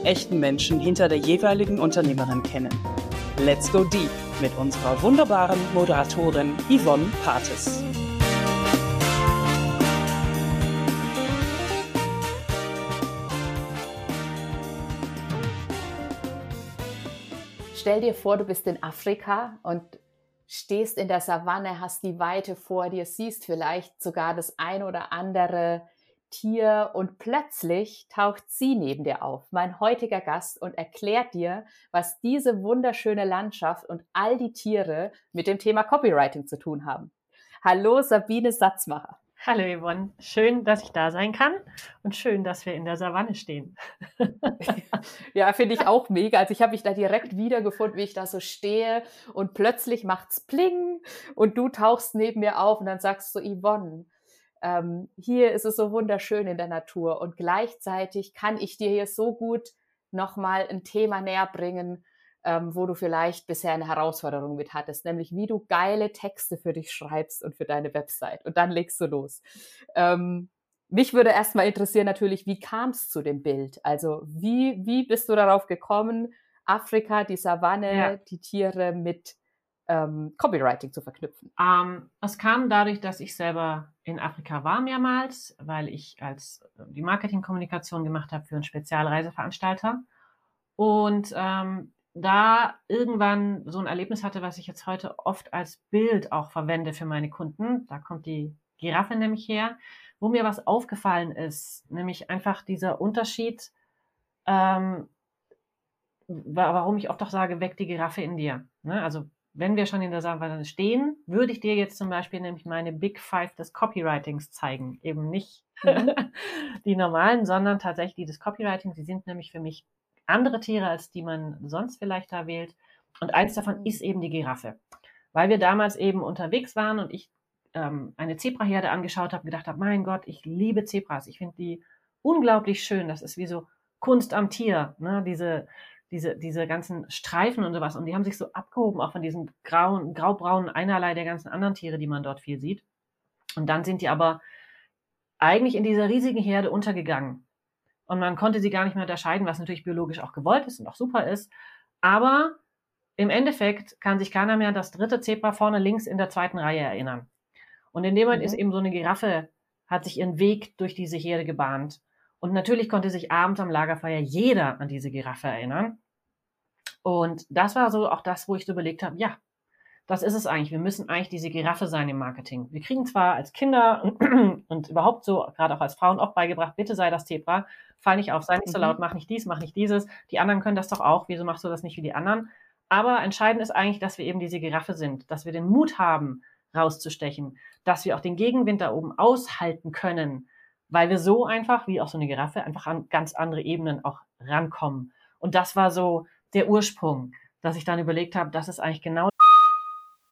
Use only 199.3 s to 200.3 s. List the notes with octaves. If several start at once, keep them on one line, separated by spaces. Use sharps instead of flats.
D#6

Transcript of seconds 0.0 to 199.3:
echten Menschen hinter der jeweiligen Unternehmerin kennen. Let's go deep mit unserer wunderbaren Moderatorin Yvonne Pates. Stell dir vor, du bist in Afrika und stehst in der Savanne, hast die Weite vor dir, siehst vielleicht sogar das ein oder andere Tier und plötzlich taucht sie neben dir auf, mein heutiger Gast, und erklärt dir, was diese wunderschöne Landschaft und all die Tiere mit dem Thema Copywriting zu tun haben. Hallo Sabine Satzmacher. Hallo Yvonne, schön, dass ich da sein kann und schön, dass wir in der Savanne stehen. ja, finde ich auch mega. Also ich habe mich da direkt wiedergefunden, wie ich da so stehe und plötzlich macht's Pling und du tauchst neben mir auf und dann sagst du, Yvonne, ähm, hier ist es so wunderschön in der Natur und gleichzeitig kann ich dir hier so gut nochmal ein Thema näher bringen, ähm, wo du vielleicht bisher eine Herausforderung mit hattest, nämlich wie du geile Texte für dich schreibst und für deine Website. Und dann legst du los. Ähm, mich würde erstmal interessieren natürlich, wie kam es zu dem Bild? Also wie, wie bist du darauf gekommen, Afrika, die Savanne, ja. die Tiere mit ähm, Copywriting zu verknüpfen? Ähm, es kam dadurch, dass ich selber in Afrika war mehrmals, weil ich als äh, die Marketingkommunikation gemacht habe für einen Spezialreiseveranstalter. Und ähm, da irgendwann so ein Erlebnis hatte, was ich jetzt heute oft als Bild auch verwende für meine Kunden. Da kommt die Giraffe nämlich her, wo mir was aufgefallen ist, nämlich einfach dieser Unterschied, ähm, warum ich oft auch sage, weck die Giraffe in dir. Ne? Also wenn wir schon in der Savanne stehen, würde ich dir jetzt zum Beispiel nämlich meine Big Five des Copywritings zeigen. Eben nicht mhm. die normalen, sondern tatsächlich die des Copywritings. Die sind nämlich für mich andere Tiere, als die man sonst vielleicht da wählt. Und eins davon ist eben die Giraffe. Weil wir damals eben unterwegs waren und ich ähm, eine Zebraherde angeschaut habe, gedacht habe, mein Gott, ich liebe Zebras. Ich finde die unglaublich schön. Das ist wie so Kunst am Tier, ne? diese, diese, diese ganzen Streifen und sowas. Und die haben sich so abgehoben, auch von diesen grauen, graubraunen Einerlei der ganzen anderen Tiere, die man dort viel sieht. Und dann sind die aber eigentlich in dieser riesigen Herde untergegangen und man konnte sie gar nicht mehr unterscheiden, was natürlich biologisch auch gewollt ist und auch super ist. Aber im Endeffekt kann sich keiner mehr das dritte Zebra vorne links in der zweiten Reihe erinnern. Und in dem Moment mhm. ist eben so eine Giraffe, hat sich ihren Weg durch diese Herde gebahnt. Und natürlich konnte sich abends am Lagerfeuer jeder an diese Giraffe erinnern. Und das war so auch das, wo ich so überlegt habe, ja, das ist es eigentlich. Wir müssen eigentlich diese Giraffe sein im Marketing. Wir kriegen zwar als Kinder und, und überhaupt so, gerade auch als Frauen auch beigebracht, bitte sei das Zebra, fall nicht auf, sei nicht so mhm. laut, mach nicht dies, mach nicht dieses. Die anderen können das doch auch. Wieso machst du das nicht wie die anderen? Aber entscheidend ist eigentlich, dass wir eben diese Giraffe sind, dass wir den Mut haben, rauszustechen, dass wir auch den Gegenwind da oben aushalten können, weil wir so einfach, wie auch so eine Giraffe, einfach an ganz andere Ebenen auch rankommen. Und das war so der Ursprung dass ich dann überlegt habe, das ist eigentlich genau